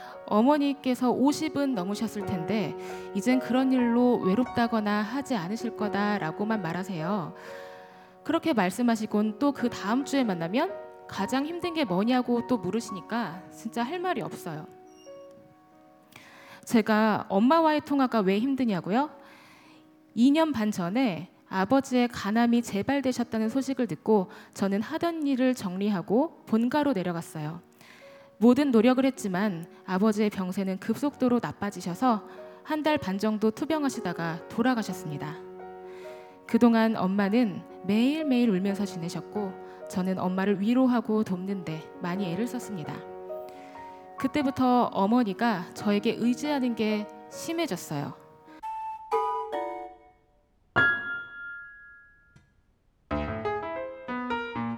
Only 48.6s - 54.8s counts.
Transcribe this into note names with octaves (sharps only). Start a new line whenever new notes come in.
A5
G4 A4 G#5 B5
E4 F4 D5 F#5
F6 G#6
D2
A2
G#4
E4
C5
B3
A#4
A#2